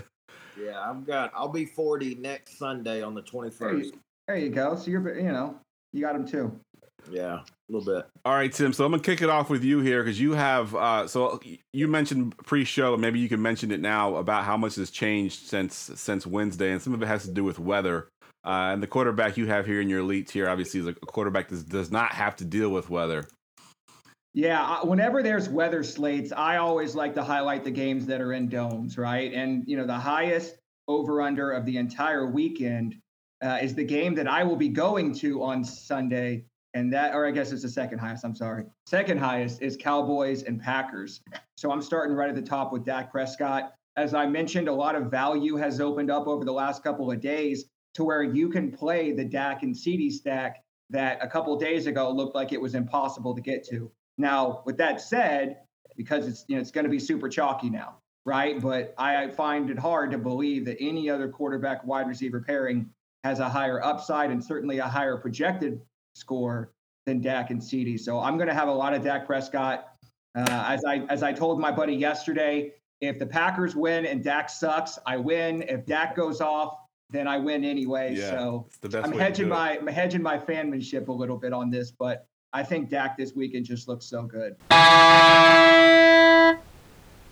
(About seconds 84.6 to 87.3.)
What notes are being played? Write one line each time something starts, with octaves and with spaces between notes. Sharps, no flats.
E4 G#5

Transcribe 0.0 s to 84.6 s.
Yeah, I've got. I'll be 40 next Sunday on the 21st. you, there you go. So you're, you know, you got him too. Yeah, a little bit. All right, Tim. So I'm gonna kick it off with you here because you have. Uh, so you mentioned pre-show, maybe you can mention it now about how much has changed since since Wednesday, and some of it has to do with weather. Uh, and the quarterback you have here in your elite tier, obviously, is a quarterback that does not have to deal with weather. Yeah, whenever there's weather slates, I always like to highlight the games that are in domes, right? And you know, the highest over under of the entire weekend uh, is the game that I will be going to on Sunday, and that, or I guess it's the second highest. I'm sorry, second highest is Cowboys and Packers. So I'm starting right at the top with Dak Prescott. as I mentioned, a lot of value has opened up over the last couple of days to where you can play the Dak and CD stack that a couple days ago looked like it was impossible to get to. Now, with that said, because it's you know it's going to be super chalky now, right? But I find it hard to believe that any other quarterback wide receiver pairing has a higher upside and certainly a higher projected score than Dak and CD. So I'm going to have a lot of Dak Prescott. Uh, as I as I told my buddy yesterday, if the Packers win and Dak sucks, I win. If Dak goes off, then I win anyway. Yeah, so it's the best I'm hedging my I'm hedging my fanmanship a little bit on this, but I think Dak this weekend just looks so good.